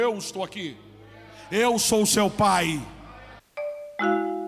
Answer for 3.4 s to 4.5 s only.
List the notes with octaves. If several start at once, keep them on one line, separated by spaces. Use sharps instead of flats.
D5
G#3 E4 F#4 F5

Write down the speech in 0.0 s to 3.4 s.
eu estou aqui. Eu sou o seu pai.